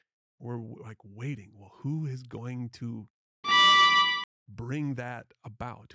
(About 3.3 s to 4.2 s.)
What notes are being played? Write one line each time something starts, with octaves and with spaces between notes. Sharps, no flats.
B5 D6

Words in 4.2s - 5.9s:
bring that about?